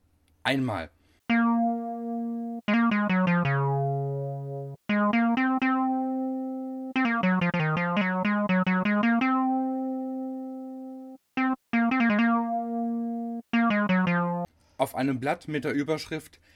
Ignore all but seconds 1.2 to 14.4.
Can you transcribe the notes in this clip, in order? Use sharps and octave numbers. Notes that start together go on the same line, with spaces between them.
A#3
G#3
A#3
G#3
F#3
F3
C#3
G#3
A#3
C4
C4
C4
A#3
F#3
F3
F3
D#3
F3
G#3
F#3
G#3
F#3
F#3
G#3
A#3
C4
C4
A#3
C4
A#3
G#3
A#3
A#3
G#3
F#3
F3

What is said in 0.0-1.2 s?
einmal.